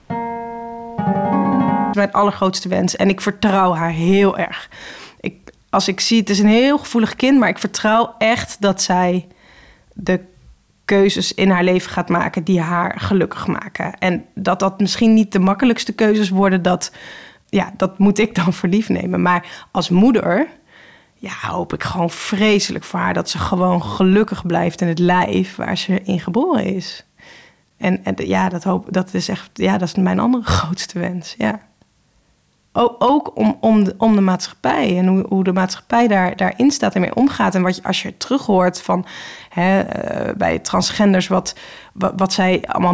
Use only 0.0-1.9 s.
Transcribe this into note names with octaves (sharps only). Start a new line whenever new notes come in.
A#3
G#3
G3
G#3
A#3
C#4
C#4
C4
A#3
G#3